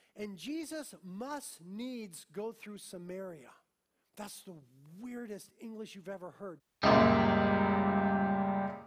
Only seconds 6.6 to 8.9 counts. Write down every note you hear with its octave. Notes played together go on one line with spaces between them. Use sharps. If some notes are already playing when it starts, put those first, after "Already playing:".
C#2 F#2 A#2 G3 D5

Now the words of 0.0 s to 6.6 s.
And Jesus must needs go through Samaria. That's the weirdest English you've ever heard.